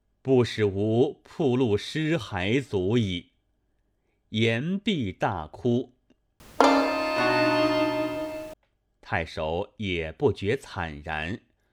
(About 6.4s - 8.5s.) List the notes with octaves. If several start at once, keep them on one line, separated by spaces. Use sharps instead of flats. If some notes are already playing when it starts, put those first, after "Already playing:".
C#4 D#4 F4 D5 A5
B2 D4 F#4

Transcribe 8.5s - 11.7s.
太守也不觉惨然，